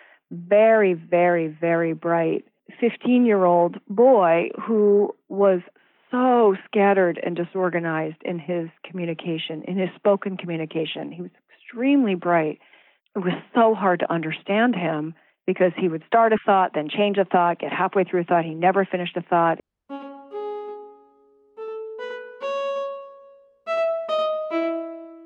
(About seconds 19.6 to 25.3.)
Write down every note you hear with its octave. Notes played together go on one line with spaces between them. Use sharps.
C#4
G#4
A4
B4
C#5
E5
D#5
E4